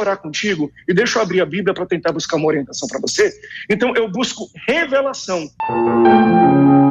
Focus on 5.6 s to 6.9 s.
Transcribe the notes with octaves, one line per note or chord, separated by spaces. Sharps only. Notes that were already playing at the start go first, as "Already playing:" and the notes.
Already playing: A5
A#2
A#2
A3 G5
F3
C#3
C#3